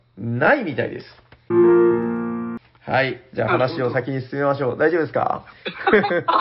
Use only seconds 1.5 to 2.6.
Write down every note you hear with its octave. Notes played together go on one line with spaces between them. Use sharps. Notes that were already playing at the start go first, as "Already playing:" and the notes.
Already playing: A#2 F3
A#3
A#2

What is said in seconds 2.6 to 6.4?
はい。じゃあ話を先に進めましょう。大丈夫ですか？